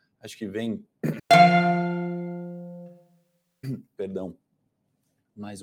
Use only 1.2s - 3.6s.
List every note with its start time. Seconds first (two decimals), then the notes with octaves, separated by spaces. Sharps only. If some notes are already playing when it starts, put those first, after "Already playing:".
1.31 F3 F5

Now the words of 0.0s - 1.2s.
acho que vem,